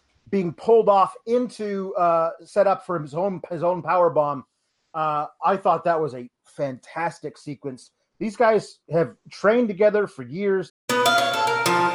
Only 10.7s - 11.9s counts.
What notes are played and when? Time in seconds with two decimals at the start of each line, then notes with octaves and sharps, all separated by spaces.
10.90 B3
11.06 F5
11.18 C#5
11.33 A4
11.47 A#4
11.66 F3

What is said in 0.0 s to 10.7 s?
being pulled off into uh, set up for his own his own power bomb. Uh, I thought that was a fantastic sequence. These guys have trained together for years.